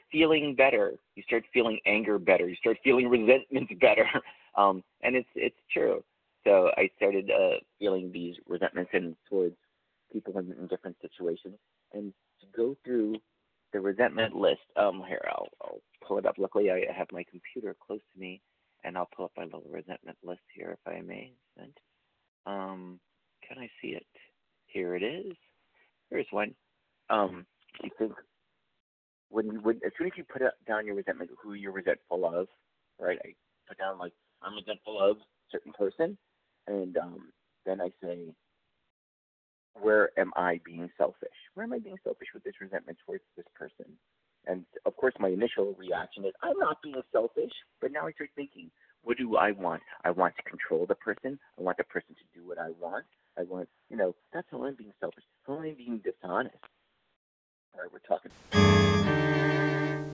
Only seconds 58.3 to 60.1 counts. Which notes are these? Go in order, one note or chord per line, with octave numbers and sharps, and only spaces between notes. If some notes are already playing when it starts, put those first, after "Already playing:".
E2 G2 A3 G#4 D6 G#6
D3 D#4 G4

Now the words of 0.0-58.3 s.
feeling better, you start feeling anger better, you start feeling resentments better, um, and it's it's true. So I started uh, feeling these resentments and towards people in, in different situations, and to go through the resentment list. Um, here I'll, I'll pull it up. Luckily, I have my computer close to me, and I'll pull up my little resentment list here, if I may. Um, can I see it? Here it is. Here's one. Um, you think when when as soon as you put down your resentment, who you're resentful of, right? I put down like I'm resentful of certain person, and um, then I say, where am I being selfish? Where am I being selfish with this resentment towards this person? And of course, my initial reaction is I'm not being selfish, but now I start thinking, what do I want? I want to control the person. I want the person to do what I want. I want, you know, that's how I'm being selfish. How am I being dishonest? We're talking